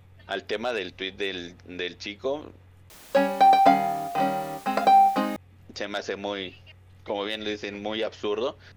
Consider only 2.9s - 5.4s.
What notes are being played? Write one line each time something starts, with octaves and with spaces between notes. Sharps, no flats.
G3 C#4 C#5
G5
G5
D#3 G3 C#4 F5
D#3 G3 C#4
G#3 C4
F5
G5
G#3 C4 D#4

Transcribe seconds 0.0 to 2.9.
al tema del tweet del, del chico,